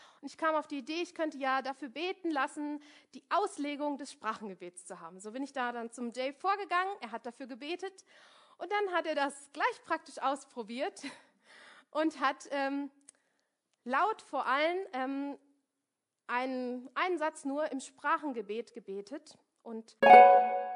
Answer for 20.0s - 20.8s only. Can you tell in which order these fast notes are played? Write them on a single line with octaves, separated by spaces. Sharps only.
C#5 G#5 F#5 B4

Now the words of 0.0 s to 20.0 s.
Und ich kam auf die Idee, ich könnte ja dafür beten lassen, die Auslegung des Sprachengebets zu haben. So bin ich da dann zum Jay vorgegangen. Er hat dafür gebetet. Und dann hat er das gleich praktisch ausprobiert und hat ähm, laut vor allen ähm, einen, einen Satz nur im Sprachengebet gebetet und